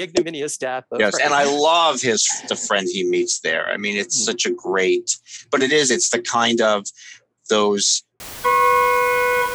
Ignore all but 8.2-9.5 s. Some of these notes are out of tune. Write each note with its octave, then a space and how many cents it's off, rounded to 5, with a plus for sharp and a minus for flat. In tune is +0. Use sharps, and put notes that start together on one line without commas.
B4 +0 C#6 -40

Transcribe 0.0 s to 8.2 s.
the ignominious death. yes, and I love his the friend he meets there. I mean, it's mm-hmm. such a great, but it is, it's the kind of those